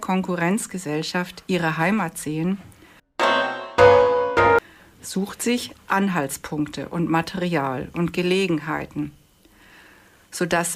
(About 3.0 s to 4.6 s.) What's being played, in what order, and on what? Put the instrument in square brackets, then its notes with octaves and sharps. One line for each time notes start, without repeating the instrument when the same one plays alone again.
[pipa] B2 F#3 A3 C4
[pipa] C#3 F3 A#3 C#4 [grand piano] B4
[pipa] C#3 F3 G#3 [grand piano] A#4